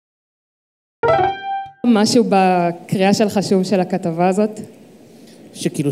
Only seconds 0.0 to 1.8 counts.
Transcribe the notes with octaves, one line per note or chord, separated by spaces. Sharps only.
A#4
E5
G5
F#4
G5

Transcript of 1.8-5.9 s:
משהו בקריאה שלך שוב של הכתבה הזאת? שכאילו